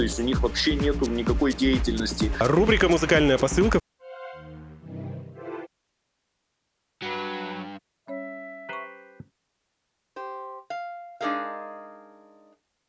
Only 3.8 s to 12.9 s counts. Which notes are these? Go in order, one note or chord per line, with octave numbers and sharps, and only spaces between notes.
C5 F5 F#5 C6
D#2
G2 C3 D#3 E3
E4 F4 G4 A4 B4 C5
G2 F#3 B4
G3 C#4 C#5 E5
G4 B4 C5 A#5 C#6
G4 C5
F5
G#3 D4 D#4 G#4 A#4 F5